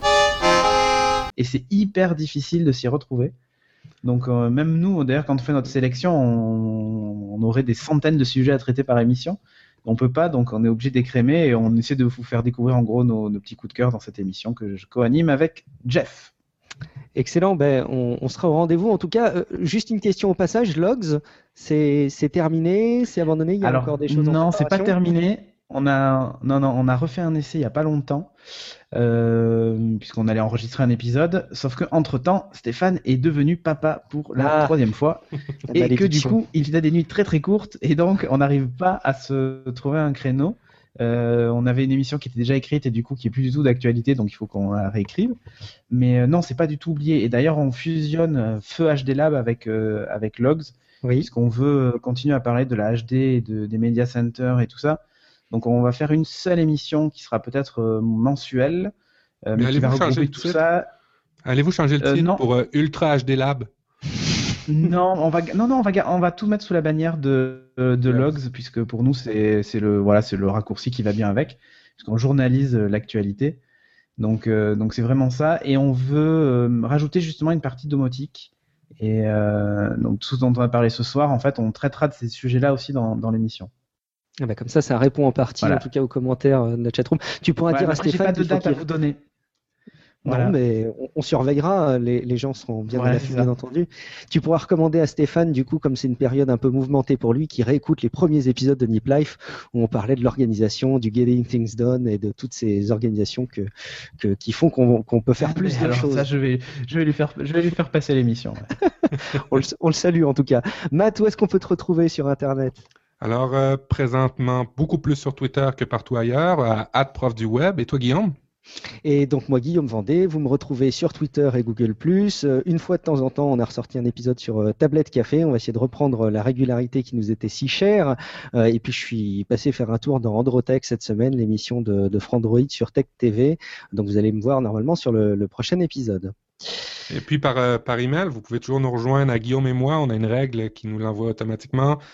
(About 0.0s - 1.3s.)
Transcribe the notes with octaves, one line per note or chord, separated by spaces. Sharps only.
G#4 D5
F3 C4 D#4
C4 G#4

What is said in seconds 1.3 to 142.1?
et c'est hyper difficile de s'y retrouver. Donc même nous, d'ailleurs, quand on fait notre sélection, on, aurait des centaines de sujets à traiter par émission on peut pas, donc on est obligé d'écrémer et on essaie de vous faire découvrir en gros nos, petits coups de cœur dans cette émission que je co-anime avec Jeff. Excellent, ben, on, sera au rendez-vous. En tout cas, euh, juste une question au passage, Logs, c'est terminé, c'est abandonné, il y a encore des choses Non, c'est pas terminé. On a, non, non, on a refait un essai il y a pas longtemps, euh, puisqu'on allait enregistrer un épisode. Sauf que entre temps, Stéphane est devenu papa pour la ah. troisième fois, et que du coup, il a des nuits très très courtes, et donc on n'arrive pas à se trouver un créneau. Euh, on avait une émission qui était déjà écrite et du coup qui est plus du tout d'actualité, donc il faut qu'on la réécrive. Mais euh, non, c'est pas du tout oublié. Et d'ailleurs, on fusionne Feu HD Lab avec avec Logs, oui. puisqu'on veut continuer à parler de la HD et de, des media centers et tout ça. Donc on va faire une seule émission qui sera peut-être euh, mensuelle, euh, mais, qui va regrouper tout ça. Allez-vous changer le euh, titre pour Ultra HD Lab? Non, on va non non on va on va tout mettre sous la bannière de de logs puisque pour nous c'est c'est le voilà c'est le raccourci qui va bien avec puisqu'on journalise l'actualité. Donc donc c'est vraiment ça et on veut rajouter justement une partie domotique et donc tout ce dont on va parler ce soir en fait on traitera de ces sujets-là aussi dans dans l'émission. Ah bah comme ça, ça répond en partie, en tout cas aux commentaires euh, de la chatroom. Tu pourras dire à Stéphane. Pas de date à vous donner. Voilà. Non, mais on, on surveillera, les, les, gens seront bien l'affût, bien entendu. Tu pourras recommander à Stéphane, du coup, comme c'est une période un peu mouvementée pour lui, qui réécoute les premiers épisodes de Nip Life où on parlait de l'organisation, du Getting Things Done et de toutes ces organisations que, que qui font qu'on qu'on peut faire Ah, plus mais de alors choses. ça, je vais, je vais lui faire, je vais lui faire passer l'émission. ouais. on, le, on le salue en tout cas. Matt, où est-ce qu'on peut te retrouver sur Internet? Alors, euh, présentement, beaucoup plus sur Twitter que partout ailleurs, à prof du web. Et toi, Guillaume? Et donc moi, Guillaume Vendée, vous me retrouvez sur Twitter et Google+. Euh, une fois de temps en temps, on a ressorti un épisode sur euh, Tablette Café. On va essayer de reprendre la régularité qui nous était si chère. Euh, et puis je suis passé faire un tour dans Androtech cette semaine, l'émission de, de Frandroid sur Tech TV. Donc vous allez me voir normalement sur le prochain épisode. Et puis par, euh, par email, vous pouvez toujours nous rejoindre à Guillaume et moi. On a une règle qui nous l'envoie automatiquement